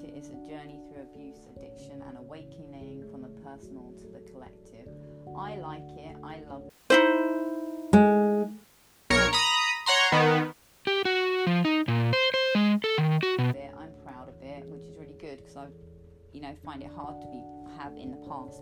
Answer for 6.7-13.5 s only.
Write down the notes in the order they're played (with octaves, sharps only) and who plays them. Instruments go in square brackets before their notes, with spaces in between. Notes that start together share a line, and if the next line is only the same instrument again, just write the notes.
[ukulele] D#4 E4 C5
[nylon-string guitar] G#3
[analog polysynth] B1 A#4 C#5 C#7
A#5 B5 D#6
C#5 F#5 A#5 C6
D#3 B3
[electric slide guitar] G4
F#4
F3
D#4
A#2
C5
C5
G#3
A4
D#3
F#4
B2